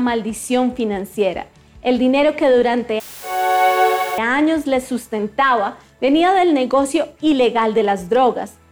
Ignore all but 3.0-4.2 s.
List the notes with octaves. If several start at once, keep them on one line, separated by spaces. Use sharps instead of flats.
F#4 A4 C#5 F#5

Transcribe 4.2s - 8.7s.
años les sustentaba venía del negocio ilegal de las drogas.